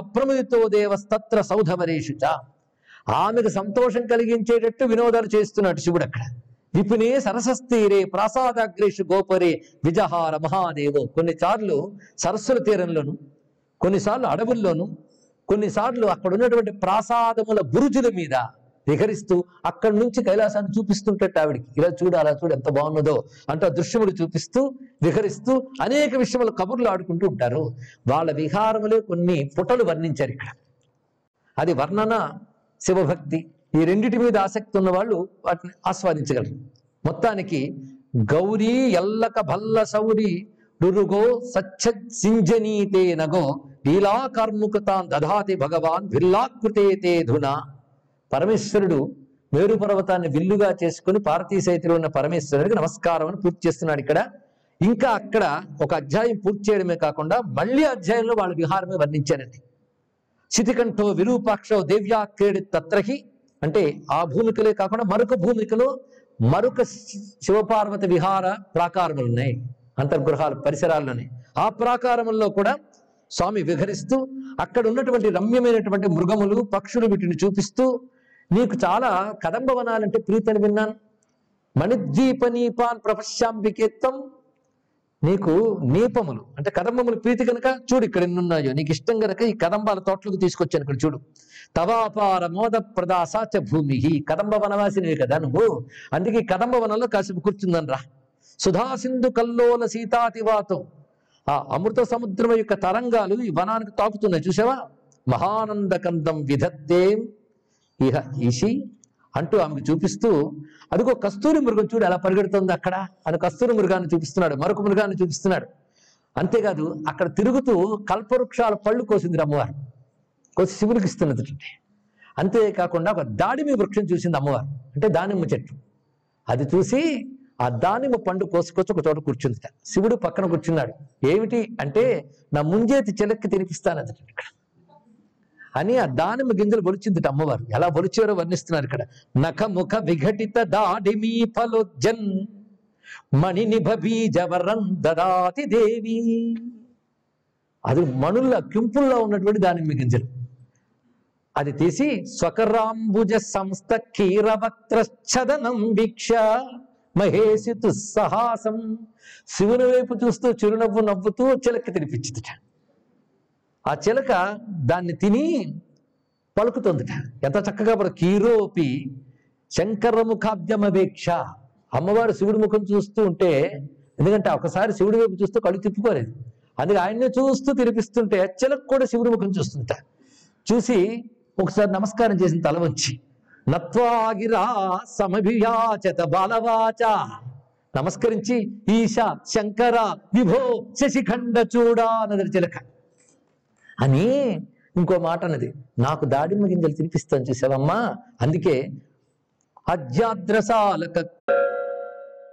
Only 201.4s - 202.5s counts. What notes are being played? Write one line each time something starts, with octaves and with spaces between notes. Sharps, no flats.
B4 C#5 D5 F5